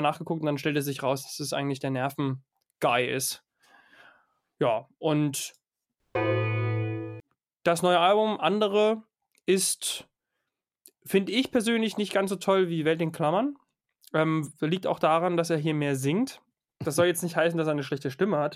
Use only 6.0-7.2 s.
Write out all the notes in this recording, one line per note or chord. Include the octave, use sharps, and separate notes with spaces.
A2 B3 E4 F#4 A4 B4 C5